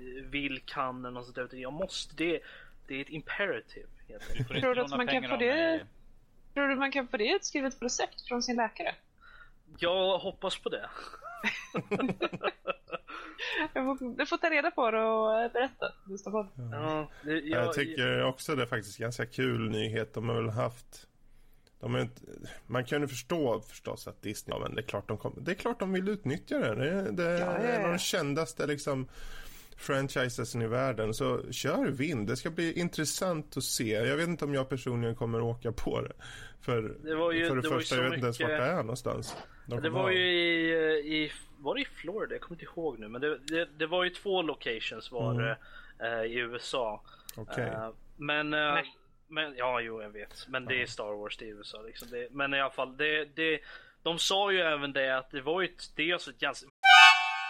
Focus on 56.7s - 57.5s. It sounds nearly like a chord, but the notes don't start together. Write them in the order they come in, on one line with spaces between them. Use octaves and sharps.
G5 F#5 D#6 A5 C#6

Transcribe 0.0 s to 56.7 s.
vill, kan eller något sånt där. utan Jag måste. Det, det är ett imperative. Tror du att man kan få det-. Tror du man kan få det utskrivet på recept från sin läkare? Jag hoppas på det. Jag får, jag får ta reda på det och berätta. Mustafa. Ja, det, jag, Jag, tycker också det är faktiskt ganska kul nyhet. De har väl haft... De är inte, man kan ju förstå förstås att Disney, ja, men det är klart de, kom, det är klart de vill utnyttja det. Det, det är Ja, ja, ja. en av de kändaste liksom, franchisesen i världen. Så kör vind. Det ska bli intressant att se. Jag vet inte om jag personligen kommer åka på det. För Det var ju- för det, det var ju första, jag vet inte ens vart det är någonstans. De Det var ha- ju i, i, var det i Florida? Jag kommer inte ihåg nu. Men det, det, det var ju två locations var Mm. det eh, i USA. Okej. Eh, men, eh. Men, ja jo jag vet. Men det är Star Wars, det är USA liksom. Det, men i alla fall, det, det, de sa ju även det att det var ju ett, det är alltså ett ganska,